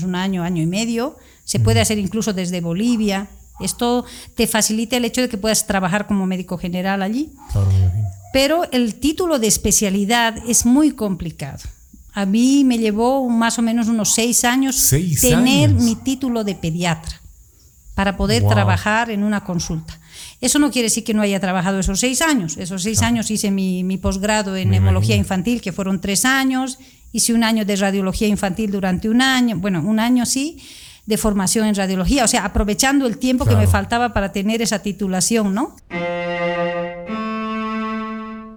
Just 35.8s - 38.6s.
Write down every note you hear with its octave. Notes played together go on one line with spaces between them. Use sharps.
F3
A3